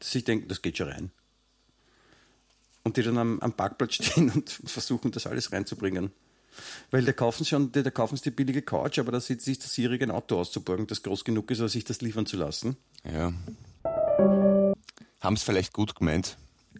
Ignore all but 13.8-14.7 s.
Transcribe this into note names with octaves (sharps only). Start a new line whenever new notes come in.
E5
D#5
D5
G3 C#5
C#5
D5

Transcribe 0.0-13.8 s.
sich denken, das geht schon rein. Und die dann am, am Parkplatz stehen und versuchen, das alles reinzubringen. Weil da kaufen sie schon, da kaufen sie die billige Couch, aber da sitzt sich das Sierige ein Auto auszuborgen, das groß genug ist, um sich das liefern zu lassen. Ja.